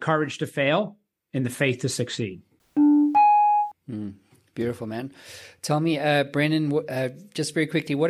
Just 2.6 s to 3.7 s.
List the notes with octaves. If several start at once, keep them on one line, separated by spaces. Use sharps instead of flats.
D4
G#5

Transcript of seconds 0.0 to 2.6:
courage to fail and the faith to succeed."